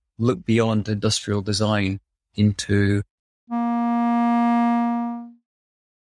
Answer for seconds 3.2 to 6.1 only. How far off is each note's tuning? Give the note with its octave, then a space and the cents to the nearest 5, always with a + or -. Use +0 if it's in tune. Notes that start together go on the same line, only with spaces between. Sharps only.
A#3 +20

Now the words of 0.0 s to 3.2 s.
look beyond industrial design into